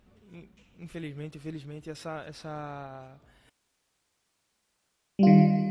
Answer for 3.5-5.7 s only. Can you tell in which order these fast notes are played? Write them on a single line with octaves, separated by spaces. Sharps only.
G3 F4 D#3